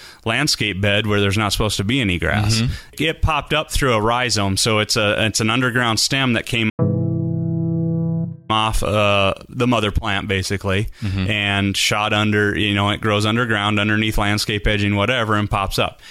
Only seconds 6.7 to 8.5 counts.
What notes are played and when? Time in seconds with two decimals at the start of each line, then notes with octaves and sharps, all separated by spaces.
6.79 G#2 C3 E3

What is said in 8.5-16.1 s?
off uh, the mother plant basically mm-hmm. and shot under. You know, it grows underground underneath landscape edging, whatever, and pops up.